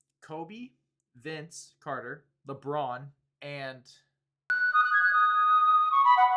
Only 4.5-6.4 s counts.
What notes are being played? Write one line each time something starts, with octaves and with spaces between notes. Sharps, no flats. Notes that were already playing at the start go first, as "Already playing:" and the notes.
Already playing: F#6
D#6
F#6
G#6
F#6
D#6
C#6
B5
F#5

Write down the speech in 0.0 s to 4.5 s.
Kobe, Vince Carter, LeBron and